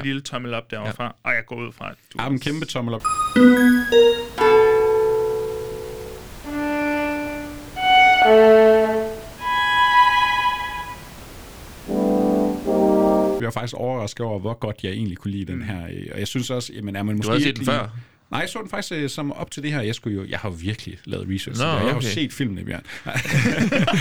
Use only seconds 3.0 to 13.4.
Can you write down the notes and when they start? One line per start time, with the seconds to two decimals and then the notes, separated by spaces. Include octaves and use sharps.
3.05 D#6
3.36 B3
3.57 G#6
3.92 A#4
4.38 B2 A4
6.49 D4
7.79 F#5
8.25 A3
9.43 G#5 B5
11.87 E3 G3 A3 B3 D4
12.65 G3 A#3 C4 D#4 G4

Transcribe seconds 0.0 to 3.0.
lille tommel op derovre fra, og jeg går ud fra, at du... Ja, en kæmpe tommel op.